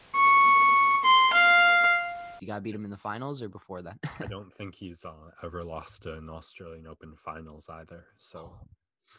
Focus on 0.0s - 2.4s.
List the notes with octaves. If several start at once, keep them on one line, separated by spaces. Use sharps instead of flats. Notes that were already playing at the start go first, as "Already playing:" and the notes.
C#6
C6
F5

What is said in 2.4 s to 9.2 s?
You got to beat him in the finals or before that. I don't think he's uh, ever lost an Australian Open finals either. So